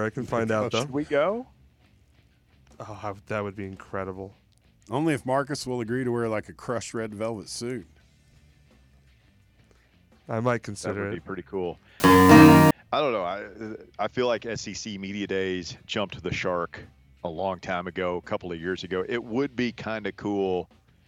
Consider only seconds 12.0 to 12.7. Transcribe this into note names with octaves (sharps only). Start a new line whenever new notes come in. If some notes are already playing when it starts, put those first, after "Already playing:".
F#2
D#3 A#3